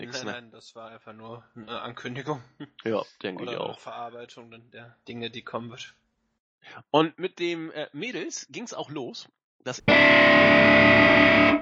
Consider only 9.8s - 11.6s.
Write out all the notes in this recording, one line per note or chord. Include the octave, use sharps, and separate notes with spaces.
D4 E4